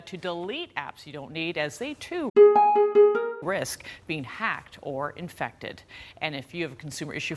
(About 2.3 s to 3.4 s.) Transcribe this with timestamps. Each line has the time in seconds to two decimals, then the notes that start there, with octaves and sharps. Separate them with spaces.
2.36 G#4
2.55 G#5
2.75 G#4
2.95 G#4
3.15 A#4